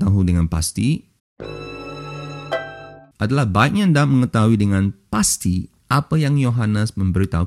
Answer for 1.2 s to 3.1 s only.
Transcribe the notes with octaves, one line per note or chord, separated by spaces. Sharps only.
G#1 D3 C#4 E6
E5 G5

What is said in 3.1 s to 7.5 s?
adalah baiknya anda mengetahui dengan pasti apa yang Yohanes memberitahu